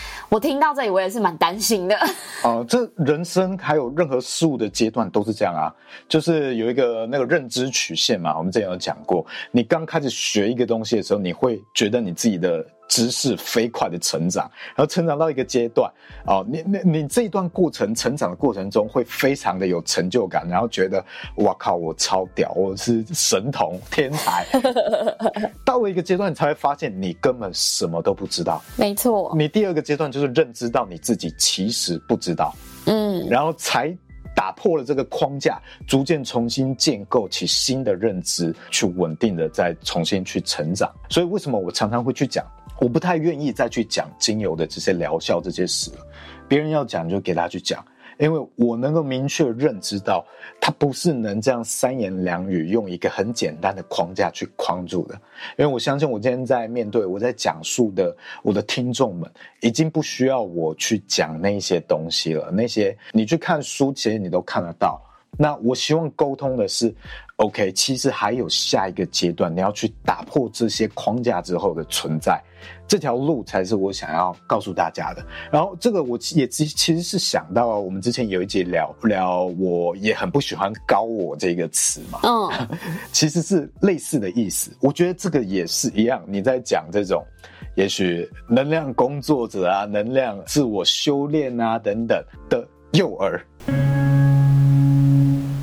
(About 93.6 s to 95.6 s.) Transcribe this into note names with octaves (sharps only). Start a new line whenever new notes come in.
C#3 C#4